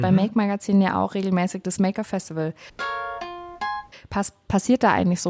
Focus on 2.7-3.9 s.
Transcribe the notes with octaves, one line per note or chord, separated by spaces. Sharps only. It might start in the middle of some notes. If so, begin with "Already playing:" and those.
A4 A#4 C#5 F5
F4
G#5 C6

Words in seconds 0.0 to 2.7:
beim Make Magazin ja auch regelmäßig das Maker Festival.